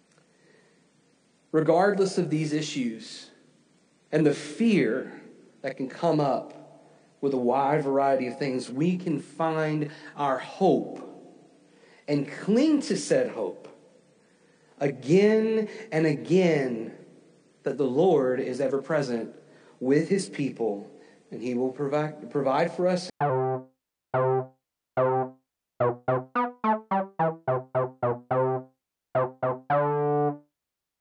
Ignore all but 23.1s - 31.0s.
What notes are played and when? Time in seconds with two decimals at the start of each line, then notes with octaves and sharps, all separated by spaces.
23.20 D3
23.30 C3
24.14 C3
24.97 C3
25.80 B2
26.08 C3
26.35 B3
26.64 A3
26.91 G3
27.19 E3
27.47 C3
27.75 C3
28.03 B2
28.31 C3
29.15 C3
29.43 C3
29.70 D3